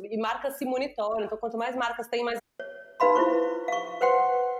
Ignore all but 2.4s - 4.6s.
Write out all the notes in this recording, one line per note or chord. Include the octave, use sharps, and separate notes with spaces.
C#5
D#4 B4 F5 B5 C6
E4 F4 C5 C#6
F5 C#6
B4 C5 F#5 G5 C6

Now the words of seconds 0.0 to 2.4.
e marcas se monitoram, então quanto mais marcas tem, mais